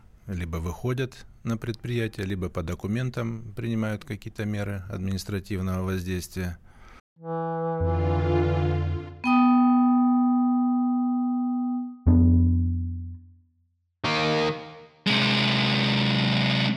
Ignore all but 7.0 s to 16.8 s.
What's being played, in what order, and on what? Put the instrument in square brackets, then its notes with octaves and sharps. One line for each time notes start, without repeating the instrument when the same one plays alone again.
[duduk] E3
[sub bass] F2 [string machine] D3 F4
[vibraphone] B3 G5 D#6
[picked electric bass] F2 B3 D4
[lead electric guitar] D#3 A#3
C3 G#3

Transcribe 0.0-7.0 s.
либо выходят на предприятие, либо по документам принимают какие-то меры административного воздействия.